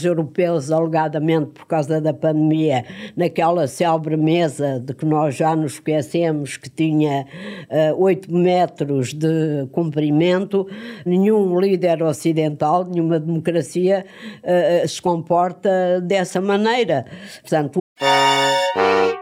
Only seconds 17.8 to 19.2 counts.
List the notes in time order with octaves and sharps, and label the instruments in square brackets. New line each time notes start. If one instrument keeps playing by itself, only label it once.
[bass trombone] C#3 [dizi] C#5 [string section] F#5 A#5 A6
[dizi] C#5
[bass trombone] G2 [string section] F#4 G4 [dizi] A#4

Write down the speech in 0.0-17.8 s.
europeus, alegadamente por causa da pandemia, naquela célebre mesa de que nós já nos esquecemos que tinha uh, 8 metros de comprimento, nenhum líder ocidental, nenhuma democracia uh, se comporta dessa maneira. Portanto,